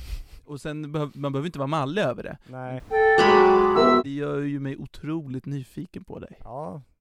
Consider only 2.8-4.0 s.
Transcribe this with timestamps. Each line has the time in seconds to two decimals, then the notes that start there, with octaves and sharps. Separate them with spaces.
2.91 A4 G5
3.18 F#3 G#3 B5 D6
3.75 B3 F#4 A#4 E5 E6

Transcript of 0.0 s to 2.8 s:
Och sen, behöv, man behöver inte vara mallig över det. Nej.